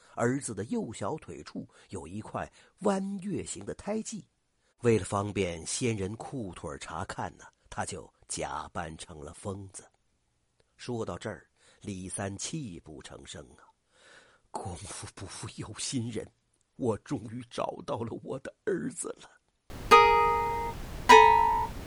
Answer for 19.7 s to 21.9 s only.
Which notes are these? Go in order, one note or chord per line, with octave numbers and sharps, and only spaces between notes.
G#4 A#4 D#6
A4 G#5 A#5 B5